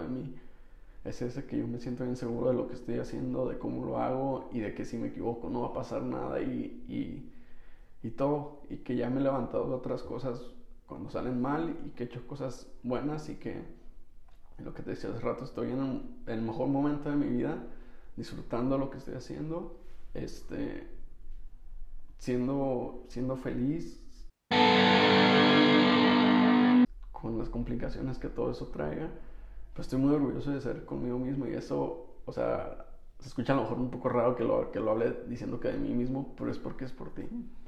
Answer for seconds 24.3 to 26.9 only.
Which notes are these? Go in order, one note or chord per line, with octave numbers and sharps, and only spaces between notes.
B3 A4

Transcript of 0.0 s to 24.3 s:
de mí, es ese que yo me siento bien seguro de lo que estoy haciendo, de cómo lo hago y de que si me equivoco no va a pasar nada y, y, y todo. Y que ya me he levantado de otras cosas cuando salen mal y que he hecho cosas buenas y que lo que te decía hace rato, estoy en, el mejor momento de mi vida, disfrutando lo que estoy haciendo, este, siendo, siendo feliz